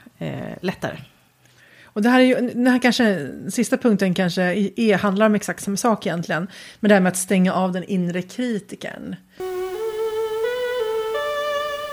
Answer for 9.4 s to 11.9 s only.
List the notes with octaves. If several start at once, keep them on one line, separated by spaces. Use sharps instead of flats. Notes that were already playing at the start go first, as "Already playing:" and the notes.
Already playing: F#4
A4
B4
A4
D5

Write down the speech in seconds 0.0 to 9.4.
eh, lättare. Och det här är ju, den här kanske, sista punkten kanske är, handlar om exakt samma sak egentligen. Men det här med att stänga av den inre kritikern.